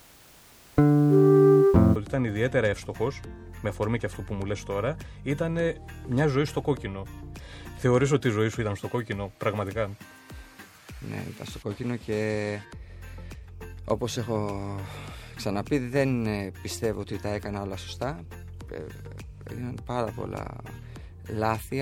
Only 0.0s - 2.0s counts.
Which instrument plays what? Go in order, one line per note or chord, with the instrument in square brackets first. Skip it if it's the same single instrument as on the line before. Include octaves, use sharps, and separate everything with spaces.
[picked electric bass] D3
[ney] G4
[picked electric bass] F2 A2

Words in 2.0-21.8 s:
ότι ήταν ιδιαίτερα εύστοχος, με αφορμή και αυτό που μου λες τώρα, ήταν Μια ζωή στο κόκκινο. Θεωρείς ότι η ζωή σου ήταν στο κόκκινο, πραγματικά; Ναι, ήταν στο κόκκινο και όπως έχω ξαναπεί δεν ε, πιστεύω ότι τα έκανα όλα σωστά. Έγιναν πάρα πολλά λάθη,